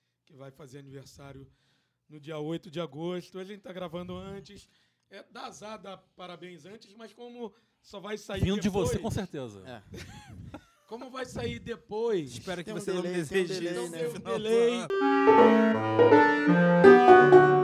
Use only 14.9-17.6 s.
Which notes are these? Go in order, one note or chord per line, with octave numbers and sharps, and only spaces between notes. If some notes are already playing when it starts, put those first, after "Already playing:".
Already playing: G4
C#4
A4
A3 A#4
A2
A#4
D4 A4
F3
B3 G4
F#4
D3
F#4